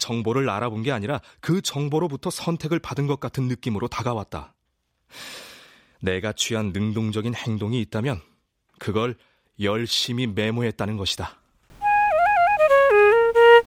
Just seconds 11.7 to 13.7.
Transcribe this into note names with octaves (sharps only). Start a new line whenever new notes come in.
G#5
D#5
F5
G#5
F5
G#5
D#5
C#5
G#4
A#4
A#4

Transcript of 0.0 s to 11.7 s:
정보를 알아본 게 아니라 그 정보로부터 선택을 받은 것 같은 느낌으로 다가왔다. 내가 취한 능동적인 행동이 있다면 그걸 열심히 메모했다는 것이다.